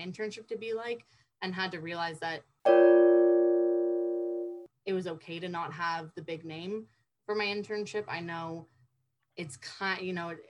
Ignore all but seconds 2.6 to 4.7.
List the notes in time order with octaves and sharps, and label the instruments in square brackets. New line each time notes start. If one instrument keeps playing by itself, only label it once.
[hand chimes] F4 A#4 C#5 D5 G5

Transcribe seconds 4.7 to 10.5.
it was okay to not have the big name for my internship. I know it's kind, you know,